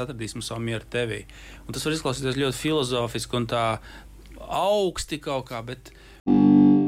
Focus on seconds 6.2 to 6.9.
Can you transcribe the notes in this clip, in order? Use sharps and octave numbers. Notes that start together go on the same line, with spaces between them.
G1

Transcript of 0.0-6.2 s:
atradīsim savu mieru tevī. Un tas var izklausīties ļoti filozofiski un tā augsti kaut kā, bet,